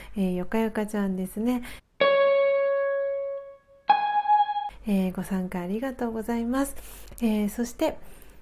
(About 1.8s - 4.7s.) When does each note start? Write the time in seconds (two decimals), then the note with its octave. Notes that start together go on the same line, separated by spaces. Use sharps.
2.01 C#5
3.90 G#5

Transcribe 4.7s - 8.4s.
えー、ご参加ありがとうございます。えー、そして、